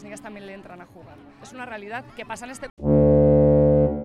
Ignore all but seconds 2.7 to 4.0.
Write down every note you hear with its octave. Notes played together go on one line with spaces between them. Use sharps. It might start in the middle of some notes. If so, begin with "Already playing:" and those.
D2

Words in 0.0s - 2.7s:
niñas también le entran a jugar. Es una realidad que pasa en este